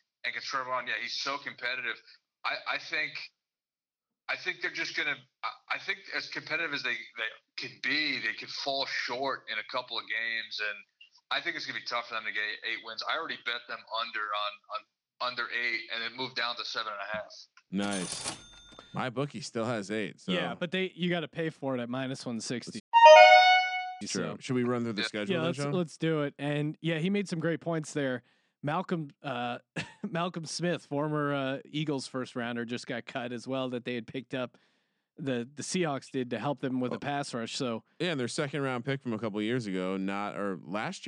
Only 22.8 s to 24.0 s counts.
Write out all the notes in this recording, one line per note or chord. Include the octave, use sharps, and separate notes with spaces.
A#5
D#5
F#5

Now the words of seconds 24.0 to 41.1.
that's So true. Should we run through the Yeah. schedule? yeah, let's Sean? let's do it. And yeah, he made some great points there. Malcolm uh, Malcolm Smith, former uh, Eagles first rounder, just got cut as well. That they had picked up the the Seahawks did to help them Oh. with a pass rush. So Yeah, and their second round pick from a couple years ago, not or last